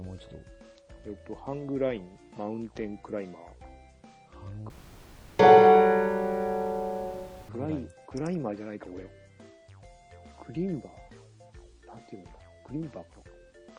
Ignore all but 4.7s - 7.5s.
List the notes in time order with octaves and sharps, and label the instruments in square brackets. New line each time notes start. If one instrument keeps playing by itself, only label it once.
[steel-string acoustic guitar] F#3 G3 [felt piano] A4 F#5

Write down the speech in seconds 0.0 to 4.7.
もう一度。えっと、ハングライン、マウンテンクライマー。